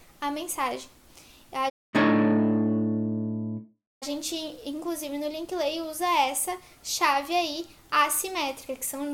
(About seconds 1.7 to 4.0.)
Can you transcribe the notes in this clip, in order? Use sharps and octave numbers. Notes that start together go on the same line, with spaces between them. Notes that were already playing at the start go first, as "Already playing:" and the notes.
A2 A3 D4 D#4 C#5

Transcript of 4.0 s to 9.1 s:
gente, inclusive no Linkley, usa essa chave aí assimétrica, que são